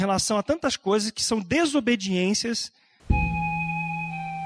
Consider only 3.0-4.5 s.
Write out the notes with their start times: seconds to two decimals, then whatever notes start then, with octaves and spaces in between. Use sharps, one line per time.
3.10 E3 G#5
4.09 G5